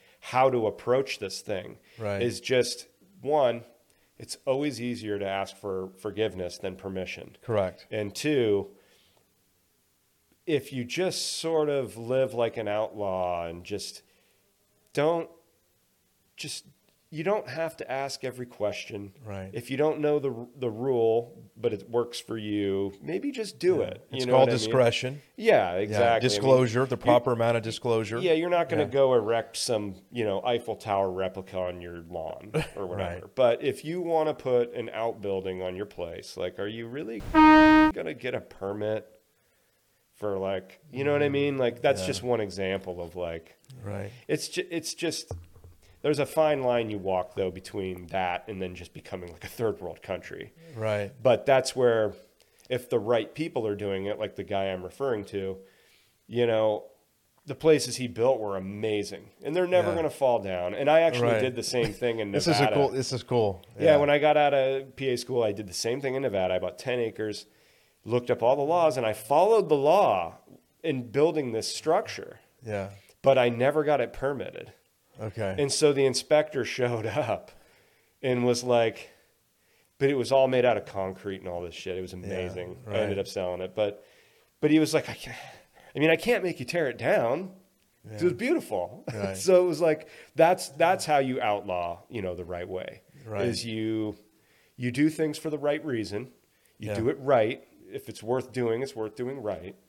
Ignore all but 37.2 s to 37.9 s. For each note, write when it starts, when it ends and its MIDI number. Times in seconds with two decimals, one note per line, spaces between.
37.35 37.86 63